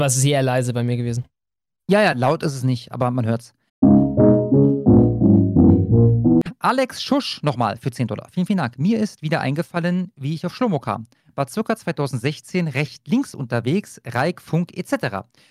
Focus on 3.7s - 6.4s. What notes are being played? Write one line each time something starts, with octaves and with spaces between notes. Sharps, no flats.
C#2 C#3 G#3 D#4
B2 G#3 D#4 G#4
C#3 G#3 C#4 G#4
A#1 A#2 G#3 B3
G#2 F#3 C#4 E4
G#1 F#2 E3 B3
A#1 A#2 A#3
E3 B3 D#4